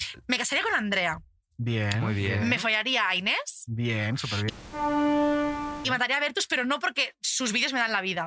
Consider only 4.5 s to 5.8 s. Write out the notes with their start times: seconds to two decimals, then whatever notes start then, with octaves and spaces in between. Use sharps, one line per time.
4.74 D4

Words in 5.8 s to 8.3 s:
Y mataría a Bertus, pero no porque sus vídeos me dan la vida.